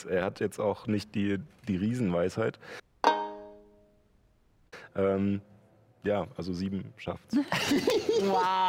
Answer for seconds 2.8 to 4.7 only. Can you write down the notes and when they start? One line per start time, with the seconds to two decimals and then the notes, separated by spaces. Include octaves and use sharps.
3.04 G#3 D#4